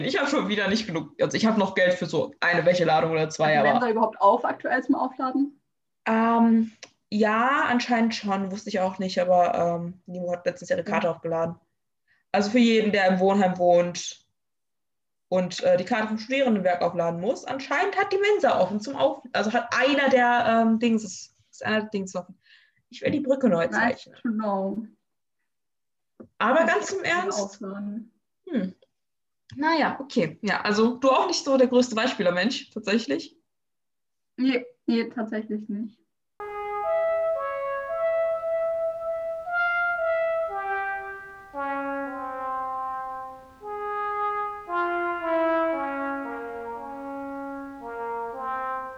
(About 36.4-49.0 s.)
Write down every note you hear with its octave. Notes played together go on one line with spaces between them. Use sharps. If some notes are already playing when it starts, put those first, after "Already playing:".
Already playing: G#4
E5
C#5
E5
E5
E5
F5
E5
G4
C#4
C4
G#4
F4
E4
C#4
A#3
C#4
A#3
C4